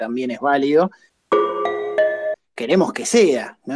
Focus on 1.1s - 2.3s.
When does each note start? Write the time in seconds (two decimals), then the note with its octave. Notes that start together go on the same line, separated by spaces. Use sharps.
1.32 F4 G#4 C5 D6
1.65 F5
1.98 D#5